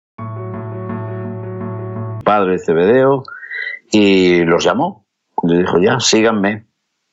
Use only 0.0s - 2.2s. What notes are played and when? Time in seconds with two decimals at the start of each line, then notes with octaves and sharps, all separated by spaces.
0.18 A2 C#6
0.36 F#3
0.54 A2
0.72 F#3
0.89 A2
1.07 F#3
1.25 A2
1.43 F#3
1.61 A2
1.79 F#3
1.96 A2